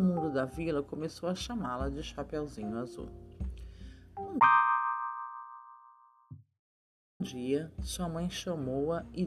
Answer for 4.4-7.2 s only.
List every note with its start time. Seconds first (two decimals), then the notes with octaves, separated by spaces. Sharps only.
4.41 A#5 C6 D6 D#6 G6